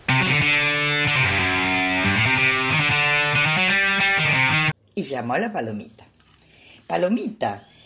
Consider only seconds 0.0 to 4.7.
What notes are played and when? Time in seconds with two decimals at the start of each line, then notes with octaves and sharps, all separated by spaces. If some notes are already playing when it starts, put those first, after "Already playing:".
0.09 C3
0.21 F#3
0.27 C3
0.31 D3
0.42 D3
1.07 D3
1.15 C3
1.23 F#2
1.31 G2
1.39 F#2
2.05 G2
2.15 A2
2.26 C3
2.38 C3
2.70 D#3
2.80 D3
2.92 D3
3.35 D3
3.46 D#3
3.57 F#3
3.68 G3
4.00 G3
4.17 D#3
4.25 D3
4.34 C3
4.49 D#3